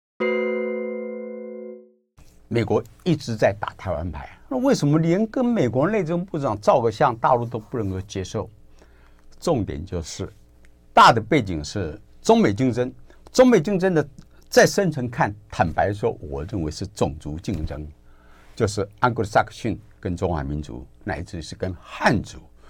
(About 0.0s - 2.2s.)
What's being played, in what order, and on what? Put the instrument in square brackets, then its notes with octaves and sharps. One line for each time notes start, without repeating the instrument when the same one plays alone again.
[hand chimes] A3 F#4 B4 C5 C7